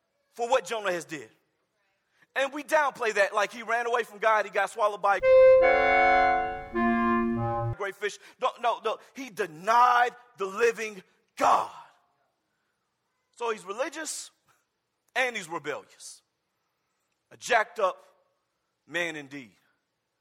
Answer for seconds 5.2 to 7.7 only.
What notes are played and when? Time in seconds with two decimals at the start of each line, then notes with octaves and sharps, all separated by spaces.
5.22 C5
5.62 C4 F4 A4 C#5 F5 F#5
6.75 A#3 F4
7.34 A#2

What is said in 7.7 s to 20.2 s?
great fish. No, no, no. He denied the living God. So he's religious and he's rebellious. A jacked up man indeed.